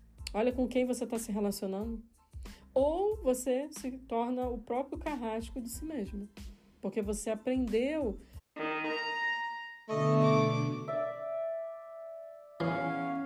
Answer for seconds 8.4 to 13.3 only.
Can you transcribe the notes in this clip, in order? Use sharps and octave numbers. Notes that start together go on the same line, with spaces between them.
D#3
A#5
B2 D3 A3 D#5
D6
D5 E5
E2 E3 C#4 F5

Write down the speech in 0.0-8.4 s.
Olha com quem você está se relacionando. Ou você se torna o próprio carrasco de si mesmo. Porque você aprendeu